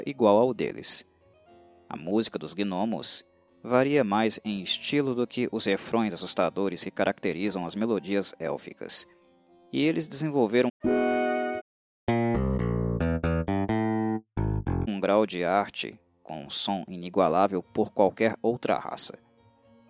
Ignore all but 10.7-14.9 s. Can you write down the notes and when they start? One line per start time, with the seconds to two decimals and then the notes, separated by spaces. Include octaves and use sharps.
10.84 B3 E4 F#4 G#4 D#5 F#5
12.08 A#2
12.35 C2
12.59 A#1
13.00 E2
13.24 E2
13.48 G2
13.69 A2
14.37 G#1
14.67 F1